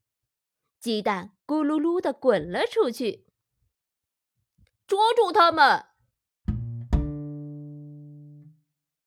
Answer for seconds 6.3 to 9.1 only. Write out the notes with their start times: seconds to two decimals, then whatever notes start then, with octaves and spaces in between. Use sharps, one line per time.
6.48 A#2
6.93 D3